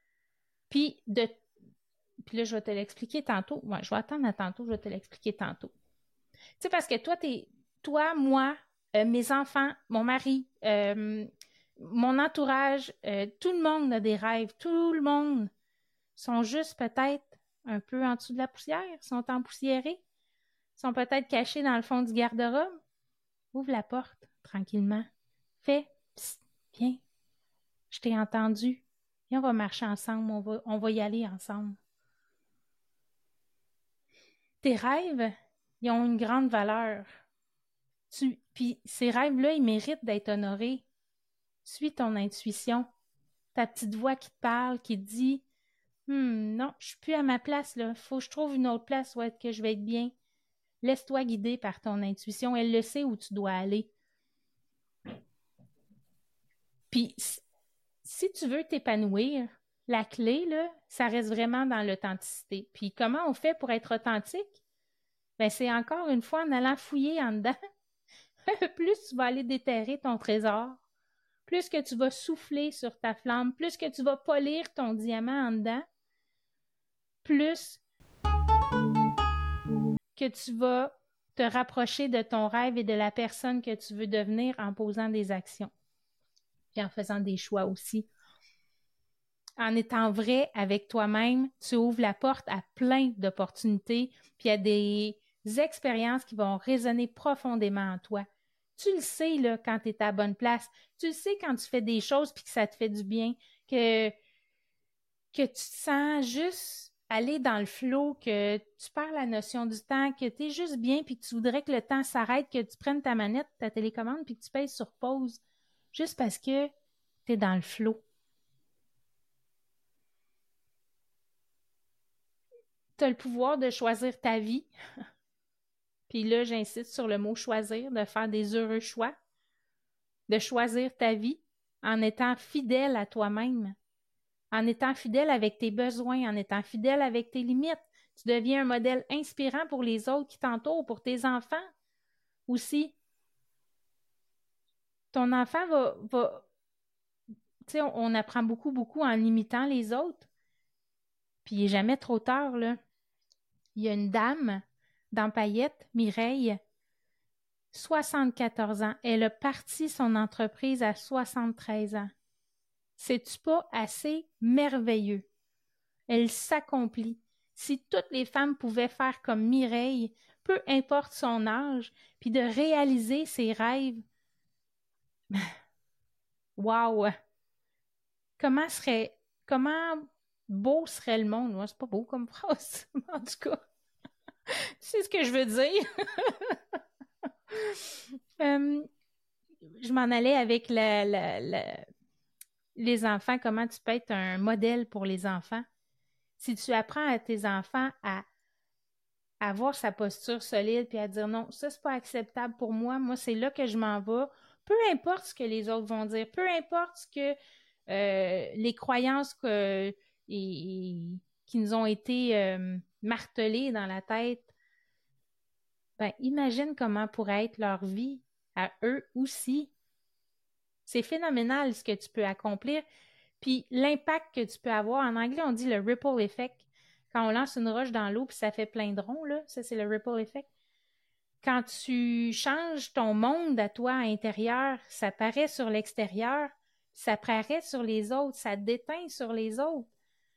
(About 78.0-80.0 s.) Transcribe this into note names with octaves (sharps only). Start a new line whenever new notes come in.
D2 G#4
A4
C#5
D3 A3 B4
A4
D2 G#4
D3 A3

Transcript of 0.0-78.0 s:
Puis de puis là, je vais te l'expliquer tantôt. Ouais, je vais attendre à tantôt, je vais te l'expliquer tantôt. Tu sais, parce que toi, t'es, toi, moi, euh, mes enfants, mon mari, euh, mon entourage, euh, tout le monde a des rêves, tout le monde sont juste peut-être un peu en dessous de la poussière, sont empoussiérés, sont peut-être cachés dans le fond du garde-robe. Ouvre la porte tranquillement. Fais, psst, viens. Je t'ai entendu. Et on va marcher ensemble, on va, y aller ensemble. Tes rêves, ils ont une grande valeur. Puis ces rêves-là, ils méritent d'être honorés. Suis ton intuition. Ta petite voix qui te parle, qui te dit, hum, non, je suis plus à ma place, là. Faut que je trouve une autre place où être que je vais être bien. Laisse-toi guider par ton intuition. Elle le sait où tu dois aller. Puis, si tu veux t'épanouir, la clé, là, ça reste vraiment dans l'authenticité. Puis, comment on fait pour être authentique? Ben, c'est encore une fois en allant fouiller en dedans. plus tu vas aller déterrer ton trésor, plus que tu vas souffler sur ta flamme, plus que tu vas polir ton diamant en dedans, plus